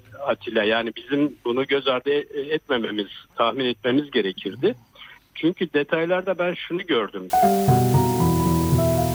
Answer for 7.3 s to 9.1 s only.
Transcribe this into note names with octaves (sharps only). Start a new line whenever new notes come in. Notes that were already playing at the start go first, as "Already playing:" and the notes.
F#5
G3 F5
B2 F#5
B2 A#5
E2 B5
B5
E2
B2
E5
F5